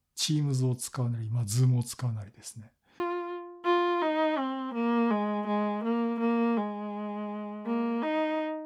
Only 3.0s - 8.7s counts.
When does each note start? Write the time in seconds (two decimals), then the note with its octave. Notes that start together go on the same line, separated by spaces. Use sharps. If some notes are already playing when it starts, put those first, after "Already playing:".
Already playing: F4
3.65 F4
4.02 D#4
4.38 C4
4.74 A#3
5.11 G#3
5.47 G#3
5.84 A#3
6.20 A#3
6.57 G#3
7.67 A#3
8.03 D#4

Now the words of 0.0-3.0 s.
Teams を使うなり、まあ、Zoom を使うなりですね、